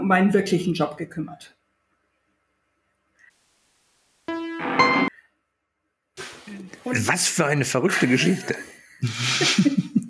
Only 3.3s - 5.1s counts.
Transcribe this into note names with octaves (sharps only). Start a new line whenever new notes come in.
E4
E2 C3
B4 C6
F#3 B3 C#4